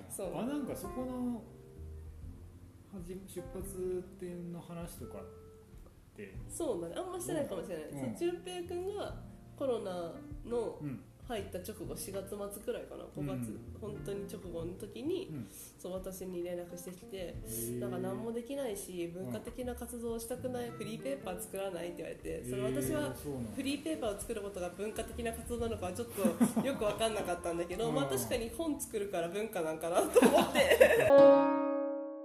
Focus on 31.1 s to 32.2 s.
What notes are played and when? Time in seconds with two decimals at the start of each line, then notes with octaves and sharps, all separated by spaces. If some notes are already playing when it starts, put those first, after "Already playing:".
Already playing: C#4
31.18 D#4